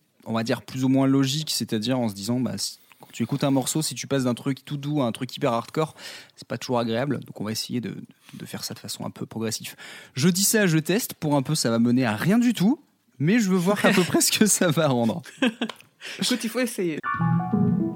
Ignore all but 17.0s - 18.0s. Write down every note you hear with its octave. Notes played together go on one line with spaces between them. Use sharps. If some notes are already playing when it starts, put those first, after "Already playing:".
C#6 D6 F6 F#6 A6
B2 E3 F3 G#5
F#5
G#2 C3 E3 F#3 G#3 A#3
F3
E4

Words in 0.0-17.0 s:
on va dire, plus ou moins logique, c'est-à-dire en se disant, bah, si- quand tu écoutes un morceau, si tu passes d'un truc tout doux à un truc hyper hardcore, c'est pas toujours agréable. Donc on va essayer de, de faire ça de façon un peu progressive. Je dis ça, je teste. Pour un peu, ça va mener à rien du tout, mais je veux voir à peu près ce que ça va rendre. Écoute, il faut essayer.